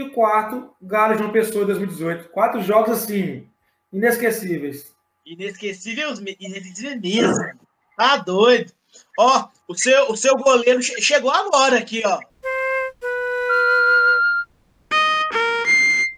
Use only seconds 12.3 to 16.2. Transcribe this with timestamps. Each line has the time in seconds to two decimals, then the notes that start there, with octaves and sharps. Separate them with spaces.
12.43 C5
13.02 B4
13.49 F6
14.91 D#5
15.32 A#4
15.66 C7